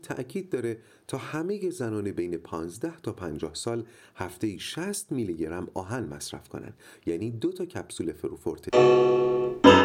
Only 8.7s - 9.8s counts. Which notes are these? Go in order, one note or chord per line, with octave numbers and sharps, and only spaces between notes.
C#2 G#2 B2
F#2 G#3 A4 B4 F7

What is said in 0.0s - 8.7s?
تأکید داره تا همه زنان بین 15 تا 50 سال هفته 60 میلی گرم آهن مصرف کنن یعنی دو تا کپسول فروفورت